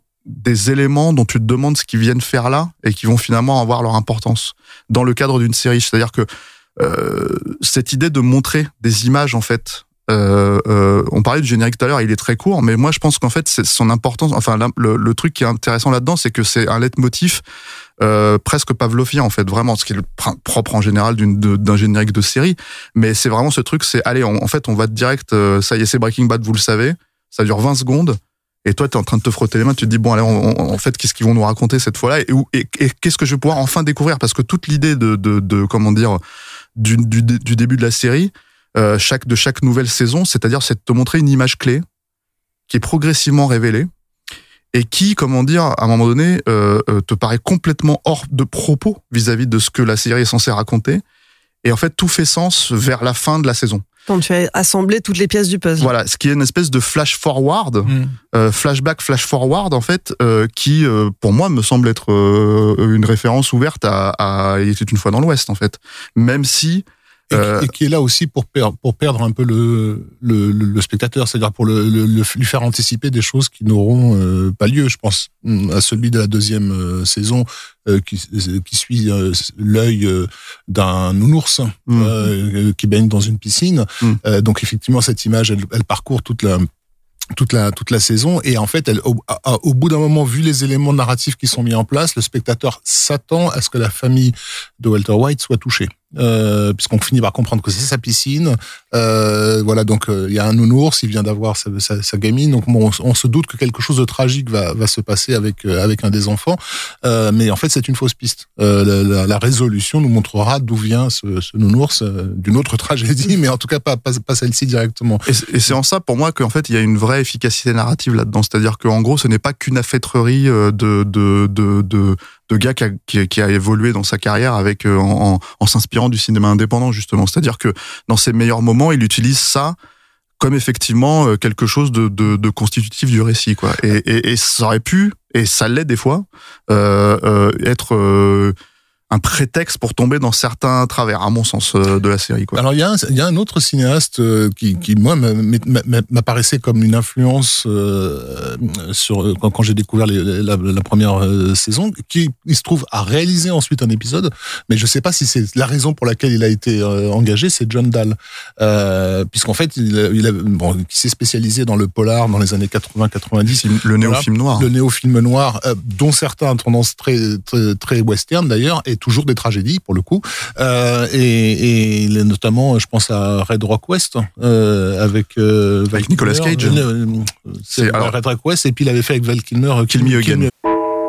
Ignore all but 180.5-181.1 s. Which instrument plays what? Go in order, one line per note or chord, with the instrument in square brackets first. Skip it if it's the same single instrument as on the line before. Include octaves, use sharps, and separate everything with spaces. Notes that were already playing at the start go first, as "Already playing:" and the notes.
[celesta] E4 A4 D#5 G#5 B5